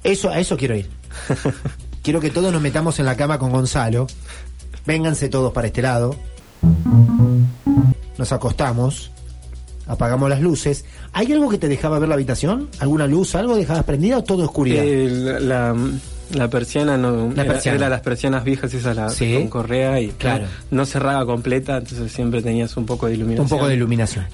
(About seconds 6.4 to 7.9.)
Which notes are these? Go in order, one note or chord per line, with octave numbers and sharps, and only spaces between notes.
E2 E3
B3
A#2 A#3
A#3
B2 B3
C#4
C3 C4